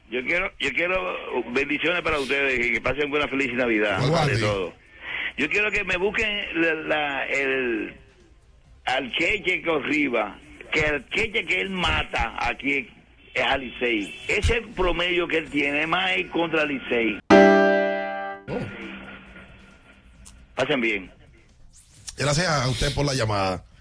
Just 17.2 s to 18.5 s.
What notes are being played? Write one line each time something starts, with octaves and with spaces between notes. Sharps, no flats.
G3 D4 E4 G4